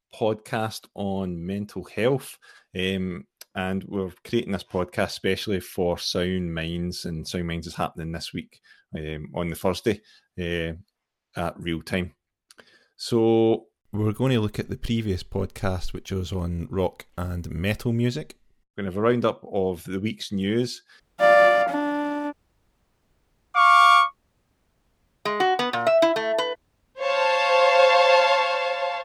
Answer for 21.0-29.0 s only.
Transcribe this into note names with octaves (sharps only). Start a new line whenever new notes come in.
D5 F5
D4
F5 C#6 D6
G#3
F#4
B3
A#2
E5
E4
A3
B4
C5 C#5 F5 A5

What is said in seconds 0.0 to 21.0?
podcast on mental health. Um, and we're creating this podcast especially for Sound Minds, and Sound Minds is happening this week um, on the Thursday uh, at real time. So, we're going to look at the previous podcast, which was on rock and metal music. We're going to have a roundup of the week's news.